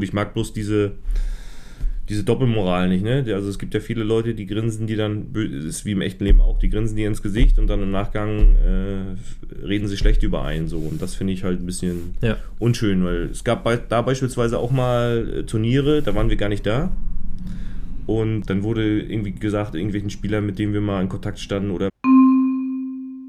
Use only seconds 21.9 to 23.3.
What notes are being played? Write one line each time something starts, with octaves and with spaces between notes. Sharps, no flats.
C4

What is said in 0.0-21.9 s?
Ich mag bloß diese, diese Doppelmoral nicht, ne? Also es gibt ja viele Leute, die grinsen, die dann, ist wie im echten Leben auch, die grinsen dir ins Gesicht und dann im Nachgang äh, reden sie schlecht über einen so. Und das finde ich halt ein bisschen ja. unschön, weil es gab bei, da beispielsweise auch mal äh, Turniere, da waren wir gar nicht da. Und dann wurde irgendwie gesagt, irgendwelchen Spielern, mit denen wir mal in Kontakt standen oder